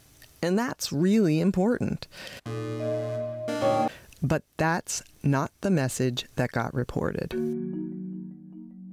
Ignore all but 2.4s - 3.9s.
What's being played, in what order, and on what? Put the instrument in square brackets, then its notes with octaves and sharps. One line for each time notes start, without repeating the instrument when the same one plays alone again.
[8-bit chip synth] A#2 [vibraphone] D#4 A4
[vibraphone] D#5
[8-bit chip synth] A#3 D4
[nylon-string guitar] D2 A#2 C#5 [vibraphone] D#4 G5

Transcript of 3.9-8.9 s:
But that's not the message that got reported.